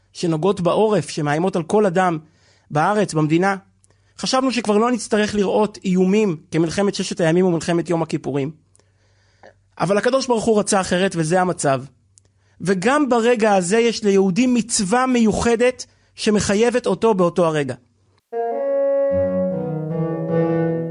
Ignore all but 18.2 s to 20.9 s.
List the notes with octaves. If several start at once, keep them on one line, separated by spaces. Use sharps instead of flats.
A#3
C#4
F#2
D#3 B3
D#3
D#3 E3
C#3
A#2 E3
B2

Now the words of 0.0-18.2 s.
שנוגעות בעורף, שמאיימות על כל אדם בארץ, במדינה. חשבנו שכבר לא נצטרך לראות איומים כמלחמת ששת הימים ומלחמת יום הכיפורים. אבל הקדוש ברוך הוא רצה אחרת וזה המצב. וגם ברגע הזה יש ליהודי מצווה מיוחדת שמחייבת אותו באותו הרגע.